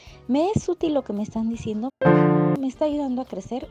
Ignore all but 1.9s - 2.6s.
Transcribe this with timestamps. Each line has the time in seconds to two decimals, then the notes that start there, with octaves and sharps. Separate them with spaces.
2.01 C5
2.05 D3 F3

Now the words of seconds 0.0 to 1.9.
¿Me es útil lo que me están diciendo?